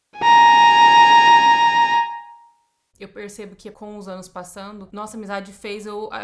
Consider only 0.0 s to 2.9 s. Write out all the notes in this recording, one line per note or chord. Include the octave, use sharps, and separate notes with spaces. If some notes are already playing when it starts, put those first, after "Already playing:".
G#5 A#5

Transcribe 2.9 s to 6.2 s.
Eu percebo que com os anos passando, nossa amizade fez eu